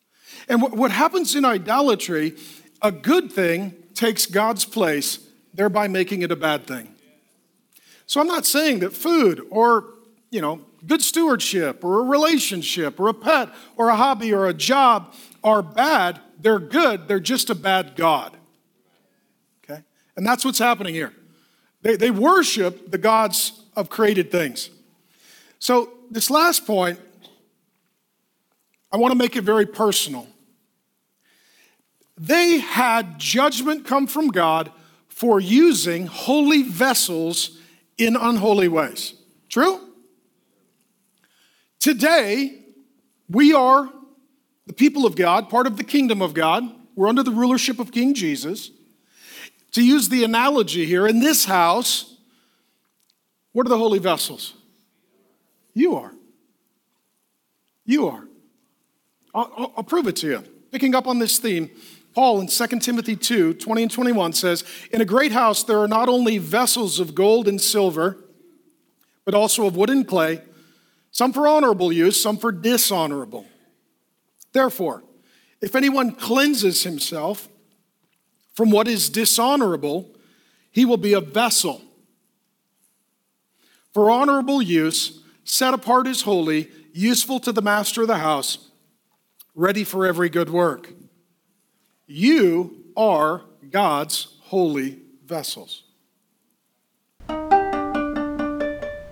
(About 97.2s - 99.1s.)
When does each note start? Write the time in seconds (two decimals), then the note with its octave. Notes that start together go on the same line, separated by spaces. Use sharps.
97.29 D#4
97.51 G4
97.73 D4
97.94 D4
98.16 D4
98.39 D4
98.60 D5
98.82 D5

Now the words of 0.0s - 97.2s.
And what, what happens in idolatry, a good thing takes God's place thereby making it a bad thing. So I'm not saying that food or, you know, good stewardship or a relationship or a pet or a hobby or a job are bad. They're good. They're just a bad God. Okay? And that's what's happening here. They, they worship the gods of created things. So, this last point, I want to make it very personal. They had judgment come from God for using holy vessels in unholy ways. True? Today, we are the people of God, part of the kingdom of God. We're under the rulership of King Jesus. To use the analogy here, in this house, what are the holy vessels? You are. You are. I'll, I'll prove it to you. Picking up on this theme, Paul in 2 Timothy 2 20 and 21 says, In a great house there are not only vessels of gold and silver, but also of wood and clay, some for honorable use, some for dishonorable. Therefore, if anyone cleanses himself from what is dishonorable, he will be a vessel for honorable use, set apart as holy, useful to the master of the house, ready for every good work. You are God's holy vessels.